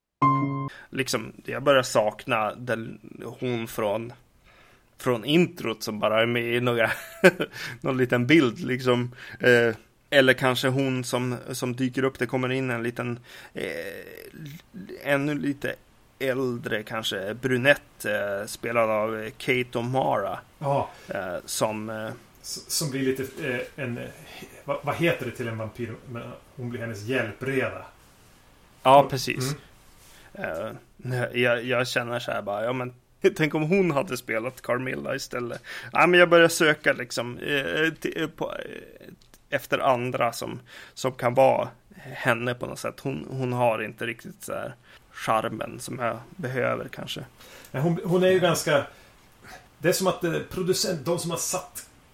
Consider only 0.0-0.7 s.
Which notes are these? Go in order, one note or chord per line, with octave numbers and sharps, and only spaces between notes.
C#3 C6
C#3